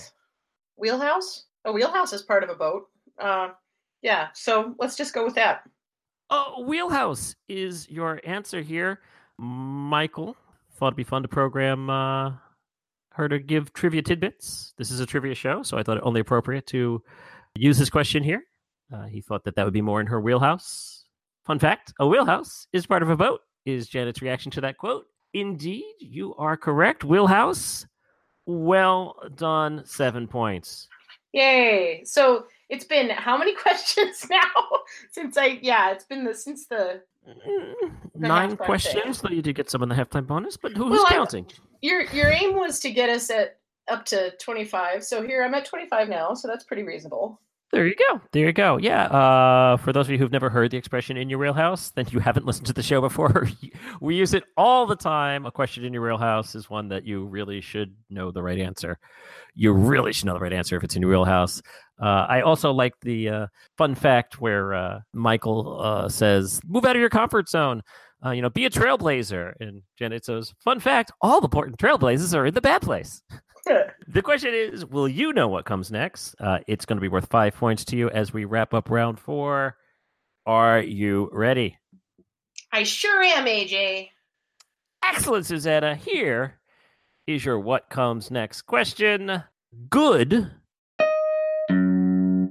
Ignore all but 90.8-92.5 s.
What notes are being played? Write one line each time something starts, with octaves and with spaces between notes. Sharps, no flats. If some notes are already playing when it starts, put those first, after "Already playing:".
D#5
F#2